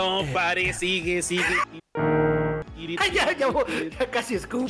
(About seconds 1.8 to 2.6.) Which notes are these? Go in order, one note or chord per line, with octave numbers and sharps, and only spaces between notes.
A#1 D#3 A#4